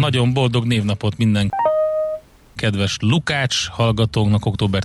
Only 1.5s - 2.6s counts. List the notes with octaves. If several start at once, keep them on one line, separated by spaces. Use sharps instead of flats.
G5
A#5
D#5